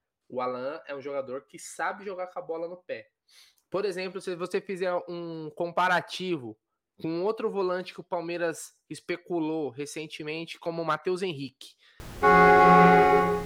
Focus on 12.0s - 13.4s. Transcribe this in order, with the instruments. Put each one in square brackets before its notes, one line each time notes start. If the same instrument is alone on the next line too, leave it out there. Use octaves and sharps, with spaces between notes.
[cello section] F3 G#4 [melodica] C#4 F#4 F#5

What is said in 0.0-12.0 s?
O Alan é um jogador que sabe jogar com a bola no pé. Por exemplo, se você fizer um comparativo com outro volante que o Palmeiras especulou recentemente, como o Matheus Henrique,